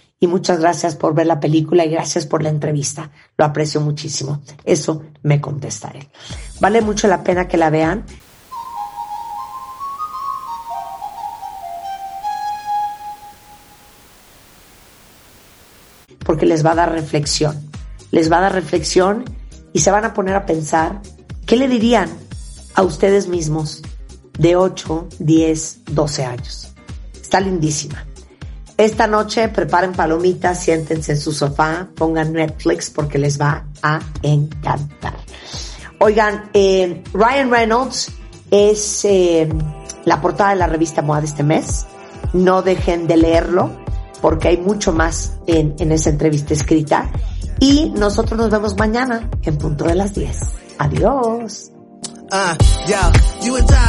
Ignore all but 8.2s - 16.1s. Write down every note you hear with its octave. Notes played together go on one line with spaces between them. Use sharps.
C6
A#5
G#5
A#5
G#5
A#5
C6
C#6
D#6
C6
C#6
A#5
F5
G5
G#5
A#5
G#5
G5
F5
G5
G#5